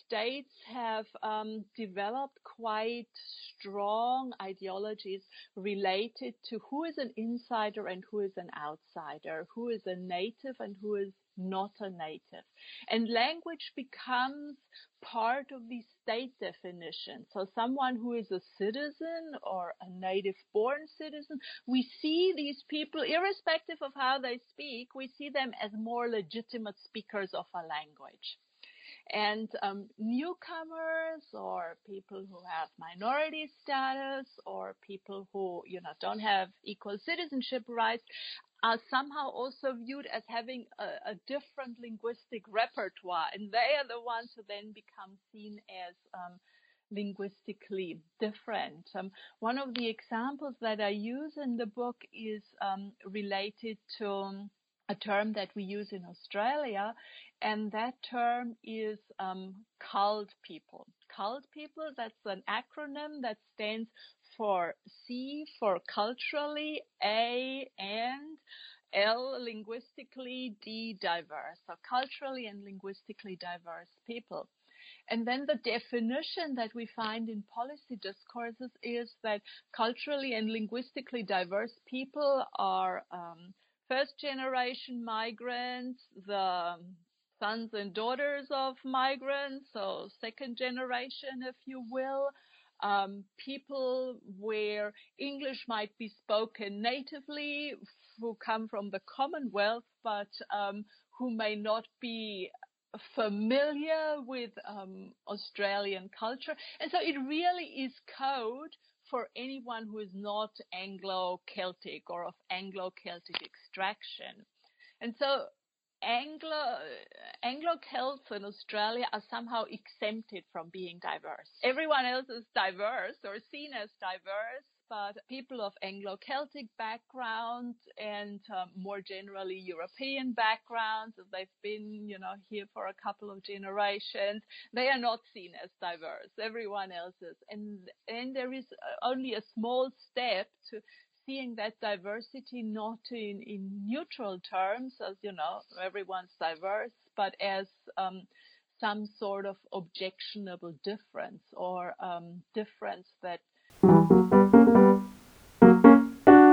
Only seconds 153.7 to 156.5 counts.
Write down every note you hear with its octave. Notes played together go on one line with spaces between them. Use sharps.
F#3
E3 G3
F#3 A#3
G3 B3
A#3 C#4
A#3
G3 B3
F#3 A#3
A#3 C#4
D4 F#4